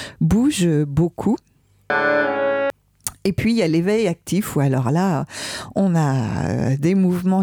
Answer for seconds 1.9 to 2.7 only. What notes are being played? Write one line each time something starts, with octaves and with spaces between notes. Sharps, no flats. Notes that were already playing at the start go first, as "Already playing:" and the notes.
Already playing: A2 D3 G#3 D4
C#4